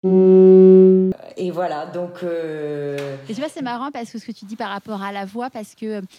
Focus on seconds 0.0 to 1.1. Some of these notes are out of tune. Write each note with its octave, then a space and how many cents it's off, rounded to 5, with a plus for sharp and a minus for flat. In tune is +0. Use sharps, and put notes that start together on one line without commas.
F#3 +25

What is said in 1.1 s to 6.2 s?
et voilà donc euh... et tu vois c'est marrant parce que ce que tu dis par rapport à la voix parce que euh,